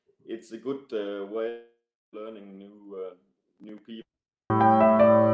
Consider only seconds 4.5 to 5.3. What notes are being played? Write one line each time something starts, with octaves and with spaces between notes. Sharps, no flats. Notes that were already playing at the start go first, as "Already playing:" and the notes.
Already playing: A2 G3
G5
E5
D5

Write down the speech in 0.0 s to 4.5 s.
it's a good uh, way of learning new uh, new people